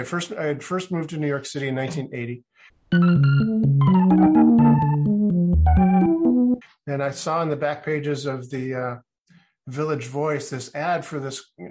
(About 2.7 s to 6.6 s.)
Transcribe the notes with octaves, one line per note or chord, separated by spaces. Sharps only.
F3 F#6
E6
F6
C#3
F6
A3
C#3
C6
F#3 B5
A#5
A5
D#4 G#5
F#5
G5
A#3 G#5
D3 A5
D3
G#3
F3
D#2
F#5
F#3 G5
E4
B3